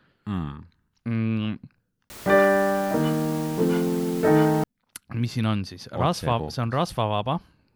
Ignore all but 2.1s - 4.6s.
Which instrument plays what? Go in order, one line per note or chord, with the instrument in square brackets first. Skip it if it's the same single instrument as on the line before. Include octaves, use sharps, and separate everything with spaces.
[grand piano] G3 D4 G4 D5
D#3 A#3 D#4
F3 A3 C4
D#3 A3 D#4 A4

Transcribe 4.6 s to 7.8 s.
mis siin on siis, rasva, see on rasvavaba